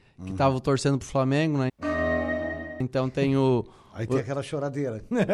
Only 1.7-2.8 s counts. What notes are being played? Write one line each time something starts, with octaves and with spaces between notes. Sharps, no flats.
E2 D4 D#5